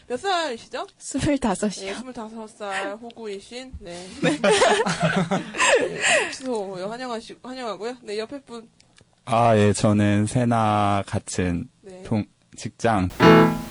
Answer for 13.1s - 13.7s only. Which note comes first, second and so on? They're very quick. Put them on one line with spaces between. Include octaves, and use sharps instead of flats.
B2 E3 A3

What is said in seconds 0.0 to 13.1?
몇 살이시죠? 네, 스물다섯이요. 25살 호구이신, 네. 취소 환영하시, 환영하고요. 네, 옆에 분, 아, 예, 저는 세나 같은 네. 동, 직장